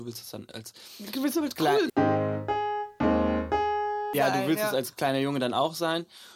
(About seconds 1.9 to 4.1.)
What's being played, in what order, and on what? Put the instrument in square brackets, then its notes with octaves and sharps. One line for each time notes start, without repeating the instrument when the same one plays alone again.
[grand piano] G#2 D#3 G#3 C4 G4
G#4
D#2 D#3 G#3 C4
G#4